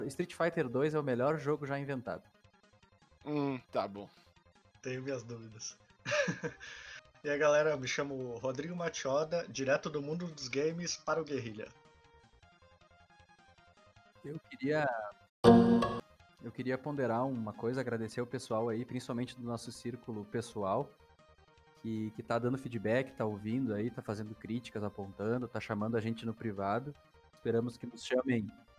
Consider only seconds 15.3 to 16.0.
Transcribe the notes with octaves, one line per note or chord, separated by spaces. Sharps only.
A#2 F#3 A#3
C#5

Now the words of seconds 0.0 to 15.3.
Street Fighter 2 é o melhor jogo já inventado. Hum, tá bom. Tenho minhas dúvidas. e aí galera, eu me chamo Rodrigo Matioda, direto do mundo dos games para o Guerrilha. Eu queria.